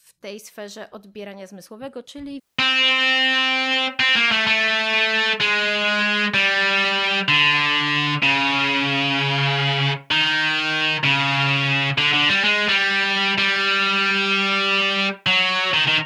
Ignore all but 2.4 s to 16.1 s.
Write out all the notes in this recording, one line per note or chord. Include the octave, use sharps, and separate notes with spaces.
C4
C4
A#3
A3
A3
G#3
G3
D3
C#3
D#3
C#3
D3
D3
G3
G#3
G3
G3
F#3
D#3
D#3